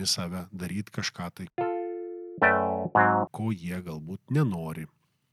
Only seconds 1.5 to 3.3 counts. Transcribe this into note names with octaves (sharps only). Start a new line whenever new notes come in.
F4 A4
F#2 A3 B4 D5 G5 A5
G#2 F#3 C4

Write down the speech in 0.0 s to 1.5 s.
save daryti kažką tai,